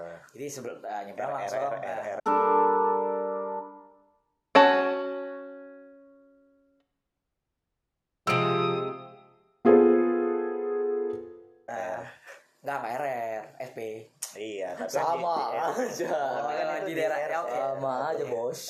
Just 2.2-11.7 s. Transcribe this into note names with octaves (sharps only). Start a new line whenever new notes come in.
G3 D4 A4 A#4
C#4 F#4 A5
C3 F3 G#3 D#6 E6 D7
B3 F4 G#4 A4 B4 C5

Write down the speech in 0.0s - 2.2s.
Jadi sebelum uh, langsung R, R, uh, R, R.